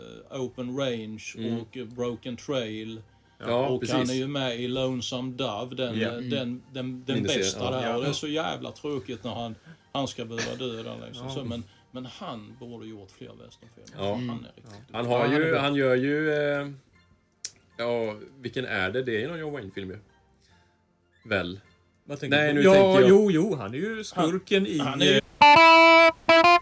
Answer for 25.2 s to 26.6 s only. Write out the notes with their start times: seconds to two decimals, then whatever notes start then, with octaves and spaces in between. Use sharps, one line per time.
25.42 D4
25.56 E4
26.29 E4
26.44 F4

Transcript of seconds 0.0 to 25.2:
eh, Open Range och eh, Broken Trail. Ja, och precis. han är ju med i Lonesome Dove, den, Ja. eh, den, den, den bästa ja. där. Ja. Och det är så jävla tråkigt när han, han ska behöva dö där liksom. så, men, men han borde gjort fler westernfilmer. Ja. Han är riktigt duktig. Han, har han ju, han gör ju... Eh, ja, vilken är det? Det är ju någon John Wayne-film ju. Väl? Nej, nu ja, tänker jag- jo, jo, han är ju skurken i Han är ju